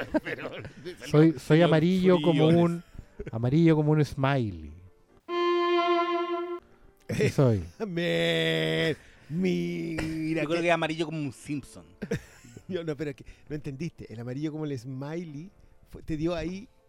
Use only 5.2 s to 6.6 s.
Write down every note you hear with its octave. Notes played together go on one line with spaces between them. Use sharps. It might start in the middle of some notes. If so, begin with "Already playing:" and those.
F4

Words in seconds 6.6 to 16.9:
Así soy. Men, mira. Yo creo que- es amarillo como un Simpson. Yo no, pero es que no entendiste. El amarillo como el smiley fue- te dio ahí